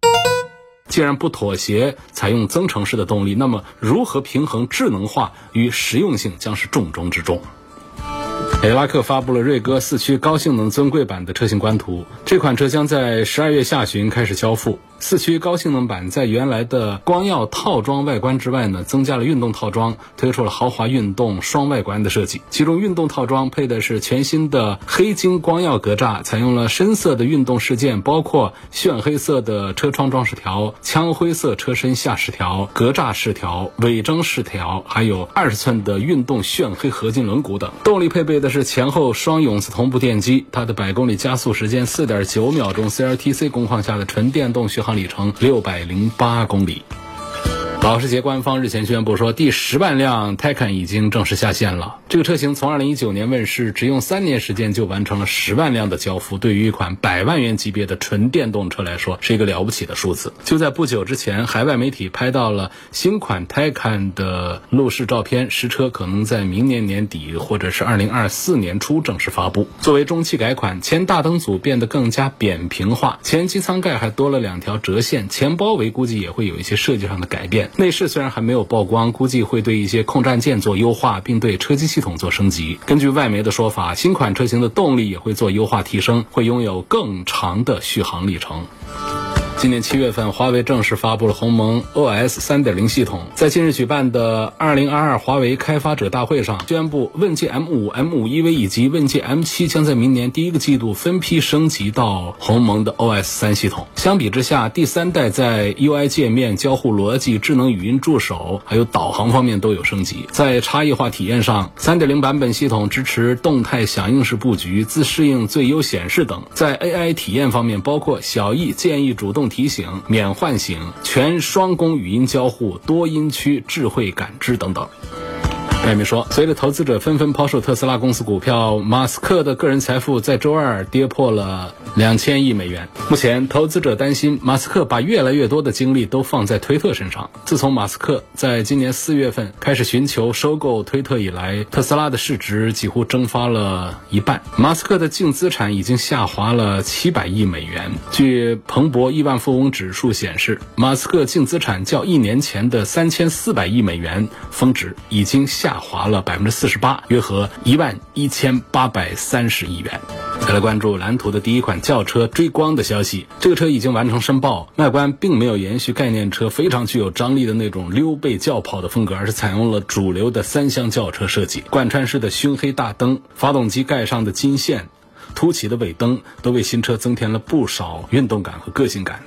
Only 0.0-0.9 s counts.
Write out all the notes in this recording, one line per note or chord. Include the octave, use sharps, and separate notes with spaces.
A#4
F5
B4